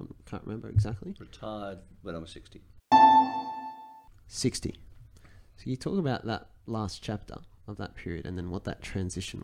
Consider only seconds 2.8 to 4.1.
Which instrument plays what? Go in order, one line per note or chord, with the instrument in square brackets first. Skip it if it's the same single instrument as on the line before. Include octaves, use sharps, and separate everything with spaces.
[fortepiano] A5